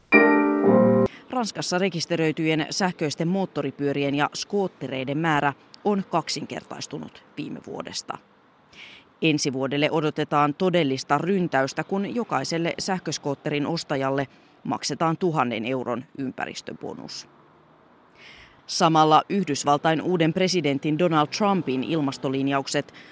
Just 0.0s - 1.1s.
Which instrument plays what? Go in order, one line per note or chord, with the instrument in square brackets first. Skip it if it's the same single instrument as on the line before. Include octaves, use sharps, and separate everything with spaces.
[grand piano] A3 D4 G4 A#4 A#6 D7
A#2 G3 C4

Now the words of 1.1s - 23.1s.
Ranskassa rekisteröityjen sähköisten moottoripyörien ja skoottereiden määrä on kaksinkertaistunut viime vuodesta. Ensi vuodelle odotetaan todellista ryntäystä, kun jokaiselle sähköskootterin ostajalle maksetaan tuhannen euron ympäristöbonus. Samalla Yhdysvaltain uuden presidentin Donald Trumpin ilmastolinjaukset